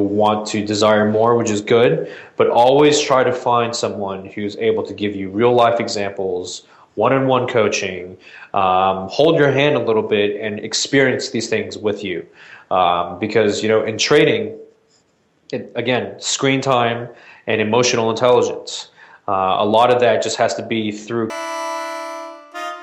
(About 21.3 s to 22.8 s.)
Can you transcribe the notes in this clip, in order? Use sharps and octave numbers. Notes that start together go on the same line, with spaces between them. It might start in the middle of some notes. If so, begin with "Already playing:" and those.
Already playing: D4 E4
D#4 F4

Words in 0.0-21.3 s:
want to desire more, which is good. But always try to find someone who's able to give you real life examples, one on one coaching, um, hold your hand a little bit, and experience these things with you. Um, because, you know, in trading, it, again, screen time and emotional intelligence. Uh, a lot of that just has to be through